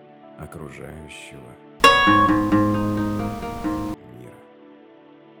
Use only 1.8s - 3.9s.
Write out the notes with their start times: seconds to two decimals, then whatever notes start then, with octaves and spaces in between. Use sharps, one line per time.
1.84 B3 C#5
2.07 G#2
2.29 G#2
2.52 G#2
2.74 D#4
2.97 D#4
3.19 A#3
3.42 A#3
3.64 G#2